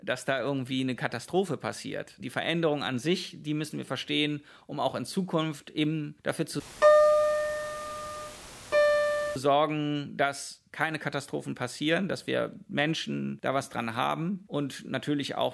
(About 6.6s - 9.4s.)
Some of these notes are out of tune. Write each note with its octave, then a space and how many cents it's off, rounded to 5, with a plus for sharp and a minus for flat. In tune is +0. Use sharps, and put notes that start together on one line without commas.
D5 +45
D5 +10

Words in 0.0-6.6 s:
dass da irgendwie eine Katastrophe passiert. Die Veränderung an sich, die müssen wir verstehen, um auch in Zukunft eben dafür zu